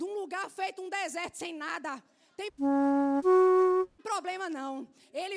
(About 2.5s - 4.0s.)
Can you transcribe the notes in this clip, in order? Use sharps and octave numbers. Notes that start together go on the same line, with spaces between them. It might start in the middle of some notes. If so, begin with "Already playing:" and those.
C#4
F#4